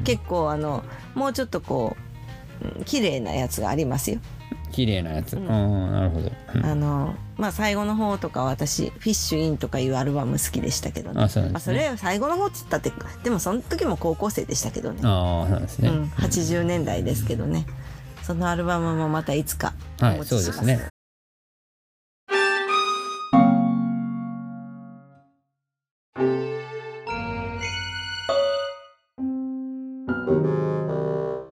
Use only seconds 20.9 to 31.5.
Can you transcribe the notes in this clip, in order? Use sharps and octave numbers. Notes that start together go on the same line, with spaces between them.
G4 A5
D#6
C#3 F#3 A#3 C4 F5 C#6
C3 G4 A4
G#1 F#2 A#3 A#5 F6 D7
F#6 C7 C#7 D#7
C#5 E5 D#6
C4
B1 B3 F6
D#2 C3 D#3 F#3
G#2
C2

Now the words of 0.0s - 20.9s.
結構あのもうちょっとこううん綺麗なやつがありますよ。綺麗なやつ。う、うんんなるほど。うんあのまあ最後の方とか私フィッシュインとかいうアルバム好きでしたけどね。あそうなんまあそれ最後の方っつったってでもその時も高校生でしたけどね。ああそうですね。うん、80年代ですけどね。そのアルバムもまたいつかおはいそうですね。